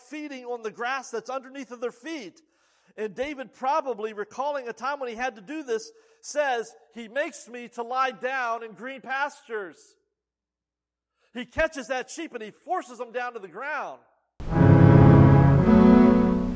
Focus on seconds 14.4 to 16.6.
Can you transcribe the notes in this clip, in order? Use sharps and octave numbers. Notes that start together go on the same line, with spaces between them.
G1 F2 G#2 C#3 E3
F#3 A3 B3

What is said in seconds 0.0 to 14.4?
feeding on the grass that's underneath of their feet. And David probably recalling a time when he had to do this says, he makes me to lie down in green pastures. He catches that sheep and he forces them down to the ground.